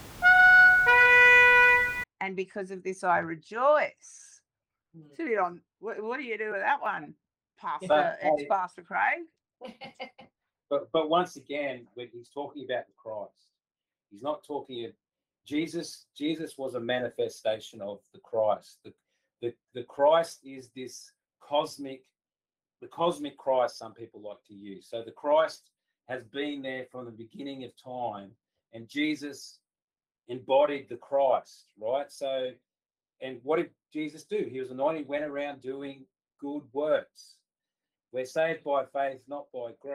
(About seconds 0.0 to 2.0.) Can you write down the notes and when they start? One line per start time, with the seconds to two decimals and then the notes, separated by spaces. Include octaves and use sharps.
0.24 F#5
0.88 B4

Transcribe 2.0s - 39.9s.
And because of this, I rejoice. Mm. Sit it on. What, what do you do with that one, Pastor, But, ex Pastor Craig? But but once again, when he's talking about the Christ, he's not talking of Jesus. Jesus was a manifestation of the Christ. The the, the Christ is this cosmic, the cosmic Christ. Some people like to use. So the Christ has been there from the beginning of time, and Jesus embodied the Christ, right? So, and what did Jesus do? He was anointed, went around doing good works. We're saved by faith, not by